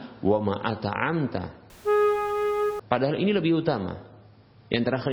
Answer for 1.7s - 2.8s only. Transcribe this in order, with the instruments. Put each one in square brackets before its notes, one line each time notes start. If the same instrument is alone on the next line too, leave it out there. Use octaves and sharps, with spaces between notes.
[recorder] G#4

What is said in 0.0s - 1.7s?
wa ma ata'amta,